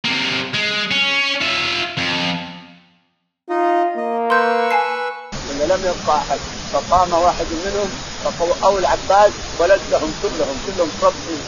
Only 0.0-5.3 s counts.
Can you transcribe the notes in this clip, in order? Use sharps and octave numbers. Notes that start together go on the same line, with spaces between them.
C3 A#3
G#3
C#4
F4 E5
F2
D#4 F4 D#5
A#3 D#5
B4 C6 C#6 E6 G6
G#5 A5 C7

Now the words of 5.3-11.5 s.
ولا لم يبقى أحد. فقام واحد منهم أو العباس ولدهم كلهم كلهم صب